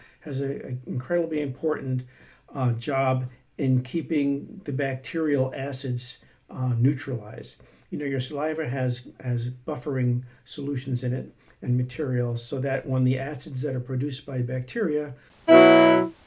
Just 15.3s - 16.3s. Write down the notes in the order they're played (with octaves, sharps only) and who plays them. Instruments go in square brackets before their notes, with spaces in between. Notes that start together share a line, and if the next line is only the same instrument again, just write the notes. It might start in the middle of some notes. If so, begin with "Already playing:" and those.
[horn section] B2 F#3 E4